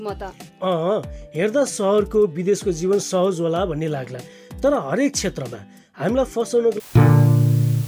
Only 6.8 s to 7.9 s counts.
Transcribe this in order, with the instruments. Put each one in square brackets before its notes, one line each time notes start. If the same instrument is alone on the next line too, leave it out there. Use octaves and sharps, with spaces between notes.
[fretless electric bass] A#2 D3